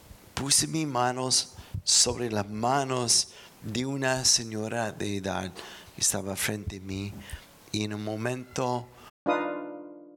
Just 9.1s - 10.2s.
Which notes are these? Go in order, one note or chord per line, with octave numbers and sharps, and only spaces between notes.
D4 D#4 F4 B4 F5 D#6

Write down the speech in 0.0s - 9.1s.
puse mis manos sobre las manos de una señora de edad que estaba frente a mí y en un momento